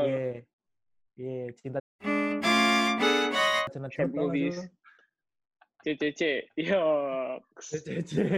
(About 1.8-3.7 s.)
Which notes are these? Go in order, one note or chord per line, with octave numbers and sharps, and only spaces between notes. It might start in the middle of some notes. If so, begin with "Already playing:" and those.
G#3 D4
A3 C#4 F4 D6 G#6
B3 D4 G#4 A4 F#5 G#5
C#5 D#5 F#5 B5 C6 A#6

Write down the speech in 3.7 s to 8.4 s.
cenat short cenat movies? CCC yo CCC,